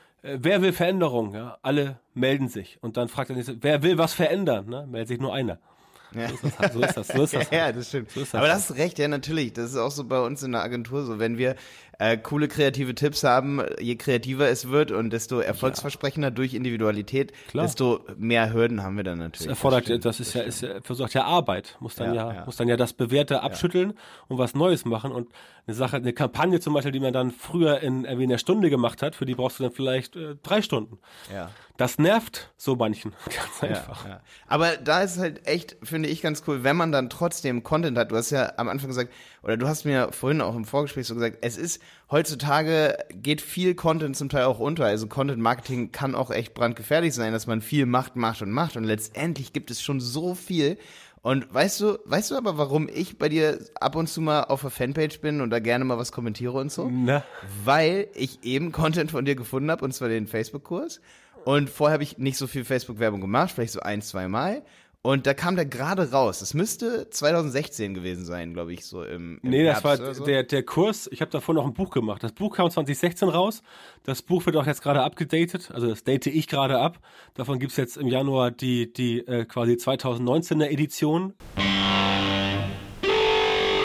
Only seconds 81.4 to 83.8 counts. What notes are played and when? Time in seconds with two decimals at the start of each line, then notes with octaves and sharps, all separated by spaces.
81.58 G2 C6
83.04 G4 A4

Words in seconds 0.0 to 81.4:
äh, wer will Veränderung? Ja, alle melden sich. Und dann fragt er nicht, wer will was verändern? Ne? Meldet sich nur einer. Ja. So, ist das, so ist das. So ist das. ja, das stimmt. So ist das Aber das ist recht, ja, natürlich. Das ist auch so bei uns in der Agentur so. Wenn wir äh, coole kreative Tipps haben, je kreativer es wird und desto erfolgsversprechender ja. durch Individualität, Klar. desto mehr Hürden haben wir dann natürlich. Das erfordert, das, das ist ja, ist ja, versucht ja Arbeit. Muss dann ja, ja, muss dann ja das Bewährte abschütteln und was Neues machen und eine Sache, eine Kampagne zum Beispiel, die man dann früher in irgendwie einer Stunde gemacht hat, für die brauchst du dann vielleicht äh, drei Stunden. Ja. Das nervt so manchen. Ganz einfach. Ja, ja. Aber da ist halt echt, finde ich, ganz cool, wenn man dann trotzdem Content hat. Du hast ja am Anfang gesagt, oder du hast mir vorhin auch im Vorgespräch so gesagt, es ist heutzutage geht viel Content zum Teil auch unter. Also Content Marketing kann auch echt brandgefährlich sein, dass man viel macht, macht und macht. Und letztendlich gibt es schon so viel. Und weißt du, weißt du aber, warum ich bei dir ab und zu mal auf der Fanpage bin und da gerne mal was kommentiere und so? Na. Weil ich eben Content von dir gefunden habe, und zwar den Facebook-Kurs. Und vorher habe ich nicht so viel Facebook-Werbung gemacht, vielleicht so ein, zwei Mal. Und da kam der gerade raus. Es müsste 2016 gewesen sein, glaube ich, so im, im Nee, das Herbst war oder so. der, der Kurs, ich habe davor noch ein Buch gemacht. Das Buch kam 2016 raus. Das Buch wird auch jetzt gerade abgedatet, also das date ich gerade ab. Davon gibt's jetzt im Januar die, die äh, quasi 2019er Edition.